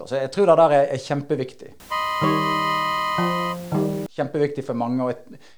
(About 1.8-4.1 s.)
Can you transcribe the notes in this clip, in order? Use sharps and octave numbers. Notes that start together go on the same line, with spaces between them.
D#5 B5 C6
D#3 G3 C#5
F3
D#3 G3